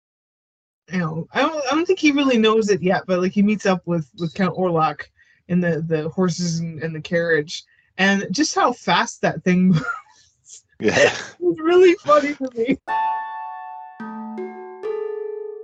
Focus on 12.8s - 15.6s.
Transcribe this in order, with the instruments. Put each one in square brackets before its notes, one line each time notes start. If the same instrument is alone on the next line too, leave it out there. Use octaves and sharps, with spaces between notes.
[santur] F#5 A5 C#6
[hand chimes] A3
F#4
G#4 A4